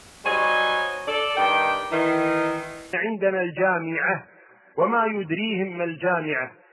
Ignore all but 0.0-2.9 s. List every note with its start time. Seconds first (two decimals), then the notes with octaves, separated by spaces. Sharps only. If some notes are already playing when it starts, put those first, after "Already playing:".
0.25 F#3 G3 D#4 C5 C#5 G#5
1.08 A4 D5
1.37 G2 D#3 D5 G5
1.92 D#3 E3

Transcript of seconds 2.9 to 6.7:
عندنا الجامعة وما يدريهم ما الجامعة؟